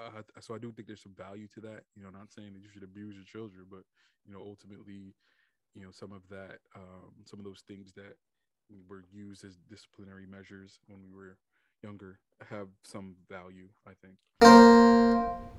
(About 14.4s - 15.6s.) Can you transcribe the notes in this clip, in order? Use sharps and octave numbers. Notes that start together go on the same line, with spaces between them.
A#3 C5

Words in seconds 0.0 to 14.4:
uh, so I do think there's some value to that. You know, not saying that you should abuse your children, but you know, ultimately, you know, some of that, um, some of those things that were used as disciplinary measures when we were younger, have some value. I think.